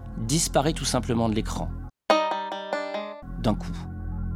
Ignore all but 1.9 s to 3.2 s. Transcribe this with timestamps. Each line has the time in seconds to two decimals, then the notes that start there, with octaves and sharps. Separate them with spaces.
2.10 G3 D#4 D#5
2.31 G3
2.52 G3
2.73 D4
2.94 G#3